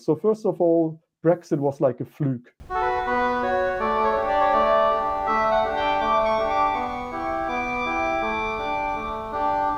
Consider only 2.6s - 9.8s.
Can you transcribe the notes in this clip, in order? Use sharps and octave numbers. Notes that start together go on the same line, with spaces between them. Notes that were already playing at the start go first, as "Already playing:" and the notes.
F#4
A4
B4
B3 B4
F#4 C#5
A3 D5
C#5
D4 G4
D5
C#5
A3 D5
D4 G4
A3 E5
F#5
D4 G4
G5
A3 D6
C#6
D4 G4
D6
B3 C#6
E4 G4
B3 D6
E4 G4
A3
D4 G4
A3
D4 G4